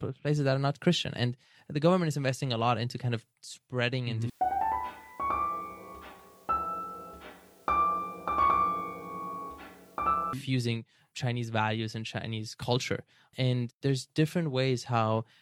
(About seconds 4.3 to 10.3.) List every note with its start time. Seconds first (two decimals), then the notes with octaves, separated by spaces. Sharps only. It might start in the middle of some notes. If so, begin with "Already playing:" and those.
4.41 F#5
4.51 G5
4.61 A5
4.72 B5
5.20 C#6
5.30 D6
6.49 E6
7.68 D6
8.27 D6
8.38 C#6
8.50 D6
9.98 D6
10.06 E6